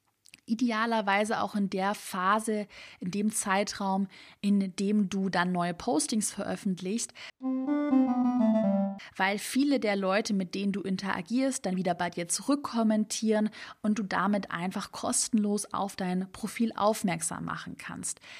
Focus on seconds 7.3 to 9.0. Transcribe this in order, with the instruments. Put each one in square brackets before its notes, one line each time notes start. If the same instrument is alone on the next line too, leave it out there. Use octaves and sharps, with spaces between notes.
[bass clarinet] C4
D4
C4
B3
B3
A3
A3
G3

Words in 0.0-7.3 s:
idealerweise auch in der Phase, in dem Zeitraum, in dem du dann neue Postings veröffentlichst,